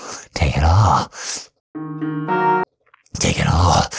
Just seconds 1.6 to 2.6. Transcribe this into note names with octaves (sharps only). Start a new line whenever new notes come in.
D#3
D#3
F#3 A#3 A#4